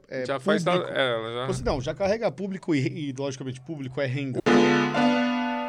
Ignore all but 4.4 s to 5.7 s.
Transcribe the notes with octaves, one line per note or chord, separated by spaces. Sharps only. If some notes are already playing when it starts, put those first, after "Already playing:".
D3 G#3 B3 F4
B3 D4 F5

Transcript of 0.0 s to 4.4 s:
É, já faz público. é, ela já- Você, não, já carrega público e, e, logicamente, público é renda.